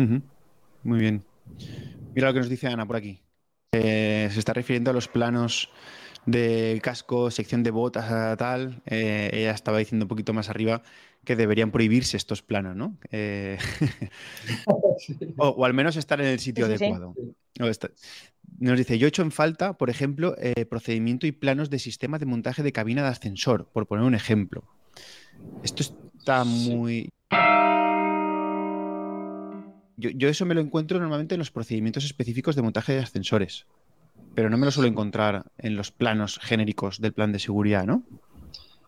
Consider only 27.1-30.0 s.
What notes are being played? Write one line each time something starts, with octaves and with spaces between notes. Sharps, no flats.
G3 D#4 E5 F5 E6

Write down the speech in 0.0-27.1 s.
Muy bien. Mira lo que nos dice Ana por aquí. Eh, se está refiriendo a los planos de casco, sección de botas, tal. Eh, ella estaba diciendo un poquito más arriba que deberían prohibirse estos planos, ¿no? Eh, o, al menos estar en el sitio adecuado. Nos dice, yo he hecho en falta, por ejemplo, eh, procedimiento y planos de sistema de montaje de cabina de ascensor, por poner un ejemplo. Esto está muy...